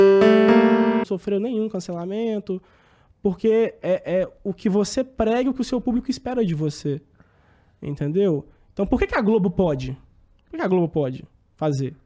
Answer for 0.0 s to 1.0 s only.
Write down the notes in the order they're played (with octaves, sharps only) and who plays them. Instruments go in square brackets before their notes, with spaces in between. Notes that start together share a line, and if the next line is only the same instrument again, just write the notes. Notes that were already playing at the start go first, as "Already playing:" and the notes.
Already playing: [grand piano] G3
A3
A#3